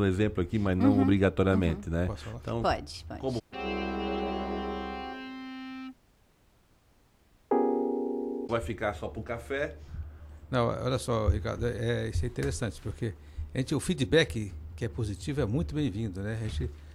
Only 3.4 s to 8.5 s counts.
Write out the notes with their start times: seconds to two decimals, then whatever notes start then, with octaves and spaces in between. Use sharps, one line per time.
3.53 C2 F#3 G#3 C4 E4 F#4 G4
7.51 B3 C#4 F4 G4 G#4 A#4